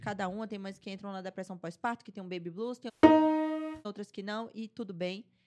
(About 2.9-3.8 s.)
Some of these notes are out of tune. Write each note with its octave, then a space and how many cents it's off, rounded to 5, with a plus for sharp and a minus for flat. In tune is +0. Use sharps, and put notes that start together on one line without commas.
D#4 +0 D#5 +25